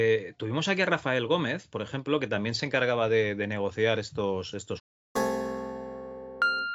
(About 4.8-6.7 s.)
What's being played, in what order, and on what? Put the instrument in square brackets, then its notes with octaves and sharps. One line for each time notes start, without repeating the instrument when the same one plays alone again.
[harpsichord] C2 A3 G#5
[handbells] F6